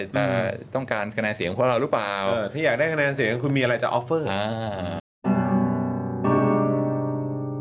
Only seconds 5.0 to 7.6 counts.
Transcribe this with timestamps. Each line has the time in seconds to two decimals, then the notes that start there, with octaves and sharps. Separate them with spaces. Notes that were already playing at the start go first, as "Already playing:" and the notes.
5.24 F#2 B2 G3
6.24 G#2 C3 D4 G4 C#6